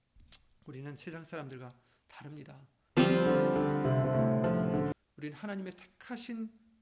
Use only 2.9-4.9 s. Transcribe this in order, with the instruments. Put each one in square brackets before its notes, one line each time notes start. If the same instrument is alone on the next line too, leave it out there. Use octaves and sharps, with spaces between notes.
[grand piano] F3 [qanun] G3 C4 F4
[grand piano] D3
D3
C3
C3
A2
F3
D3